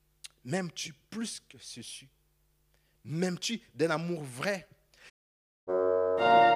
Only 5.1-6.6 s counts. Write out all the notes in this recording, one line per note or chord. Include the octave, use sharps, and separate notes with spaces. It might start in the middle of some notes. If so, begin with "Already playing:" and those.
F#2
A#2 F5 A#5